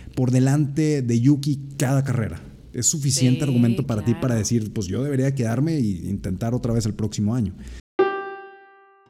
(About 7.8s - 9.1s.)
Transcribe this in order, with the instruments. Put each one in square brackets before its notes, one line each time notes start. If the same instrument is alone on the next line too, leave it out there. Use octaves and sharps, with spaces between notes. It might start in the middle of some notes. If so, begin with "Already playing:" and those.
[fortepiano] G4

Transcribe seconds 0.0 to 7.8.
por delante de Yuki cada carrera es suficiente argumento para ti para decir, pues yo debería quedarme e intentar otra vez el próximo año.